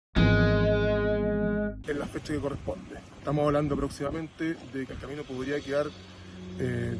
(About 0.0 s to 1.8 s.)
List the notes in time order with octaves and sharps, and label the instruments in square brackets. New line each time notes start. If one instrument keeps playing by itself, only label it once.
[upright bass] G#1 [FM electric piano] E3 F3 B3 [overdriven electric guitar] G#3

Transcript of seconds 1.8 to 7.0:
en la fecha que corresponde. Estamos hablando aproximadamente de que el camino podría quedar eh,